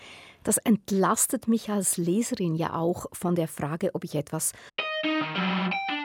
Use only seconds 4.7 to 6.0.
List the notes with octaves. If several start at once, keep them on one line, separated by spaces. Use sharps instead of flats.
D#5
D#4
D#3
F#3 G3
G5
D4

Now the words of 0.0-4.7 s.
Das entlastet mich als Leserin ja auch von der Frage, ob ich etwas